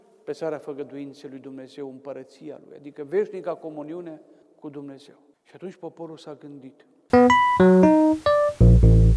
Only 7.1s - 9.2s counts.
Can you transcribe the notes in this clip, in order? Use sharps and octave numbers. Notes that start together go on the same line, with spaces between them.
B3
B5
F#3
D#4
D5
A#1
A1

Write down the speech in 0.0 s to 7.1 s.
pe țara făgăduinței lui Dumnezeu, împărăția lui, adică veșnica comuniune cu Dumnezeu. Și atunci poporul s-a gândit,